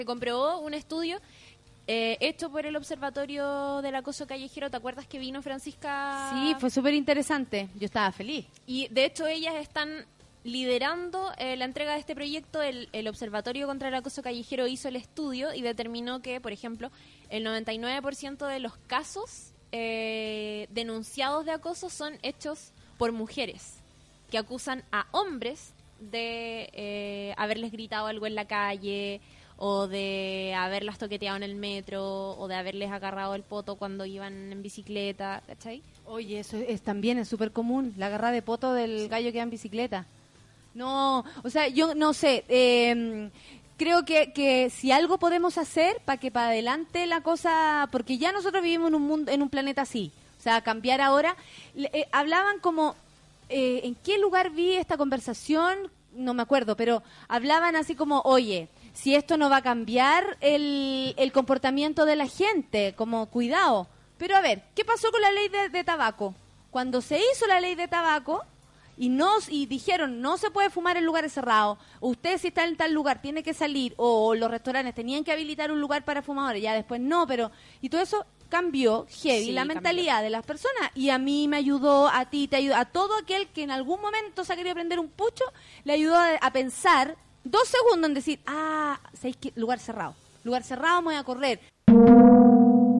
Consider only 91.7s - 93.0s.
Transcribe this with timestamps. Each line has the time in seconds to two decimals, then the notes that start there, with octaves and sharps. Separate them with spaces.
91.88 G#3 A#3
92.03 G#3 B3
92.18 G#3